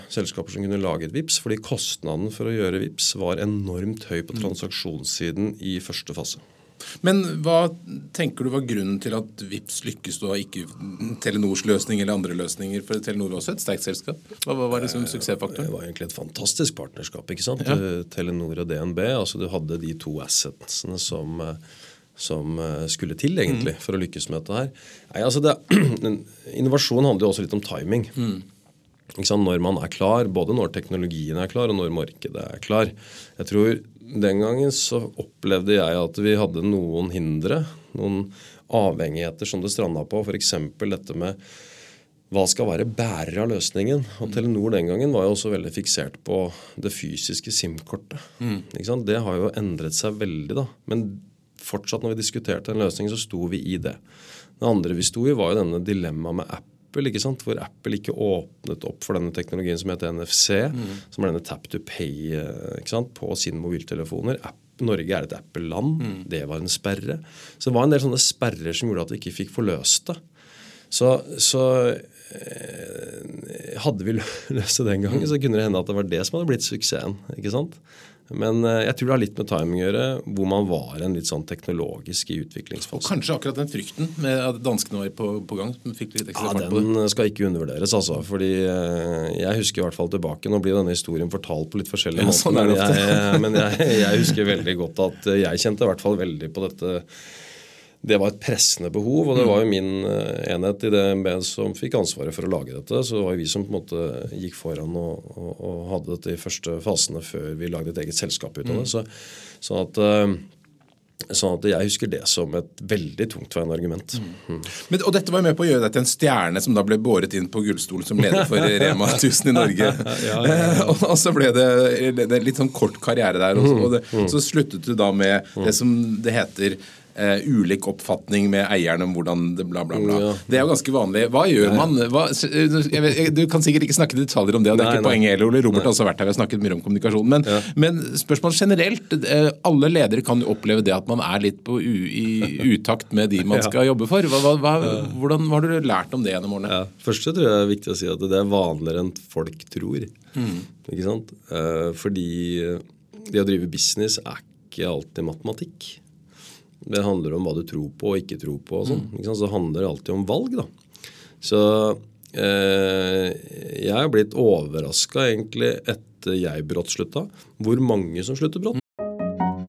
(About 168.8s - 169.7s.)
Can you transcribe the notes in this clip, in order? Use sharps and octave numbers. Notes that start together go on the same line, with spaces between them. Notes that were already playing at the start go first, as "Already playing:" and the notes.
G#3 D#5
F#2 D#5
F#2 F#5 A#5